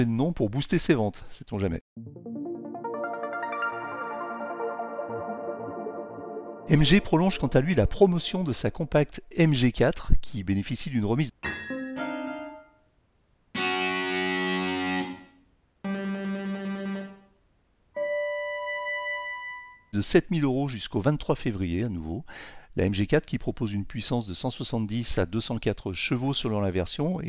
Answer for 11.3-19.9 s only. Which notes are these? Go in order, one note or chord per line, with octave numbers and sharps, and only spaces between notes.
G#6 A#6 E7
C4
D4 D#4 F5
F5
C#4 F#4
G3
D5 B5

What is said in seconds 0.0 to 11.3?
de nom pour booster ses ventes, sait-on jamais. MG prolonge quant à lui la promotion de sa compacte MG4 qui bénéficie d'une remise